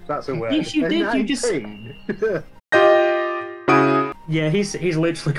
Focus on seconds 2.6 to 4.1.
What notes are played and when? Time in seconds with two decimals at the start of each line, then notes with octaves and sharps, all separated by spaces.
2.72 F4 G4 D#5 G6 A#6
3.68 C#3 E4 F#4 G#4 D#6 D7